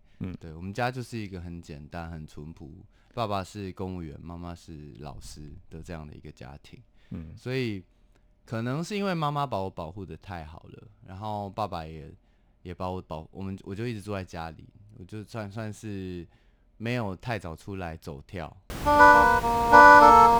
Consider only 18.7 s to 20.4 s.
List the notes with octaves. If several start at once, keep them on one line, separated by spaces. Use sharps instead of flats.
D4
B4
A#3
A#3
D4 B4
A#3 A4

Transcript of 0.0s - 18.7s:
嗯。对我们家就是一个很简单、很淳朴，爸爸是公务员，妈妈是老师的这样的一个家庭。嗯。所以可能是因为妈妈把我保护的太好了，然后爸爸也也把我保，我们我就一直住在家里，我就算算是没有太早出来走跳，